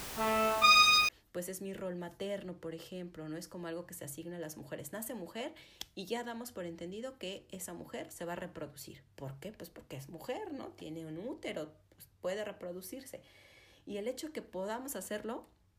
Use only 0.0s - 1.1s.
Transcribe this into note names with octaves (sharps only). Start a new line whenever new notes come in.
A3
D#6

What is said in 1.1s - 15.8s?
pues es mi rol materno, por ejemplo, no es como algo que se asigna a las mujeres. Nace mujer y ya damos por entendido que esa mujer se va a reproducir. ¿Por qué? Pues porque es mujer, ¿no? Tiene un útero, pues puede reproducirse. Y el hecho que podamos hacerlo,